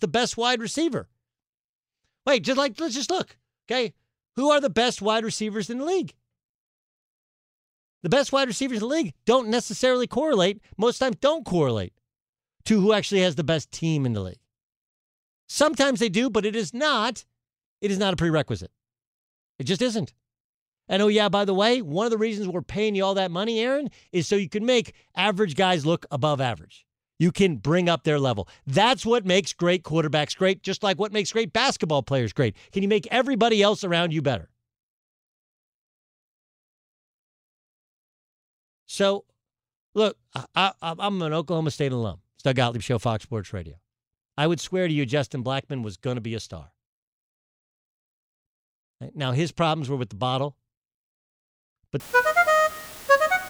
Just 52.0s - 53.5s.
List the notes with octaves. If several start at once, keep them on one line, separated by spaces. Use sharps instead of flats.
B4
D#5
F5
D#5
C#5
D#5
F#5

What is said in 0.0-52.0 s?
the best wide receiver. Wait, just like let's just look. Okay. Who are the best wide receivers in the league? The best wide receivers in the league don't necessarily correlate, most times don't correlate to who actually has the best team in the league. Sometimes they do, but it is not it is not a prerequisite. It just isn't. And oh, yeah, by the way, one of the reasons we're paying you all that money, Aaron, is so you can make average guys look above average. You can bring up their level. That's what makes great quarterbacks great, just like what makes great basketball players great. Can you make everybody else around you better? So, look, I, am an Oklahoma State alum. It's Doug Gottlieb Show, Fox Sports Radio. I would swear to you, Justin Blackmon was going to be a star. Now, his problems were with the bottle. But